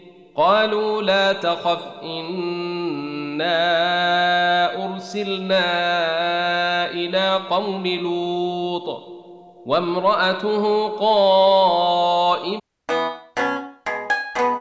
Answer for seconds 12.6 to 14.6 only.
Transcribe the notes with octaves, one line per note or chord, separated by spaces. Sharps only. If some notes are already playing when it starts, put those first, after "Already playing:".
E3 B3
B2 F#3 C#4
B2 G#3
G#5
B2 G#3 B3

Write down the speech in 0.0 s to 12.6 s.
قالوا لا تخف إنا أرسلنا إلى قوم لوط. وامرأته قائمة